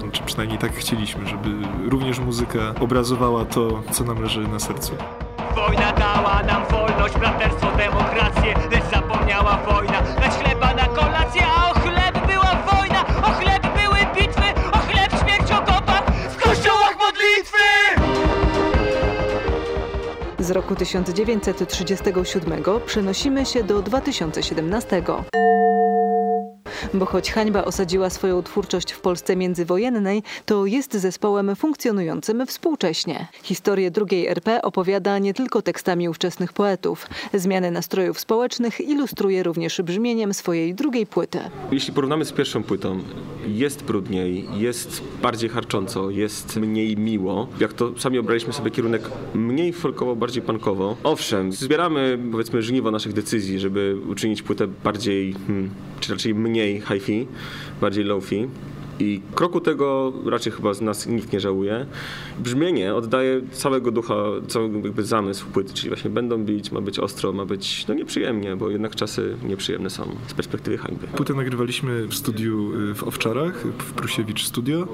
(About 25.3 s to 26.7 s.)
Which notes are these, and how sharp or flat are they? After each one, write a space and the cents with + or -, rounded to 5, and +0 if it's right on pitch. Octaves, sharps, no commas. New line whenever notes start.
G3 +30 A4 +40 F5 +45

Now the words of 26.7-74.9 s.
bo choć Hańba osadziła swoją twórczość w Polsce międzywojennej, to jest zespołem funkcjonującym współcześnie. Historię drugiej RP opowiada nie tylko tekstami ówczesnych poetów. Zmiany nastrojów społecznych ilustruje również brzmieniem swojej drugiej płyty. Jeśli porównamy z pierwszą płytą, jest brudniej, jest bardziej harcząco, jest mniej miło. Jak to sami obraliśmy sobie kierunek mniej folkowo, bardziej punkowo. Owszem, zbieramy powiedzmy żniwo naszych decyzji, żeby uczynić płytę bardziej, hmm, czy raczej mniej hi-fi, bardziej low-fi. I kroku tego raczej chyba z nas nikt nie żałuje. Brzmienie oddaje całego ducha, cały jakby zamysł płyty, czyli właśnie będą bić, ma być ostro, ma być no nieprzyjemnie, bo jednak czasy nieprzyjemne są z perspektywy hańby. Płytę nagrywaliśmy w studiu y, w Owczarach, w Prusiewicz Studio.